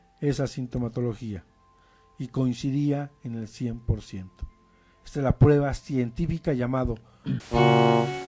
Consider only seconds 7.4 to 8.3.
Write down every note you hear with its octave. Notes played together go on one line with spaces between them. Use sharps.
A#2 C#3 C#4 F#4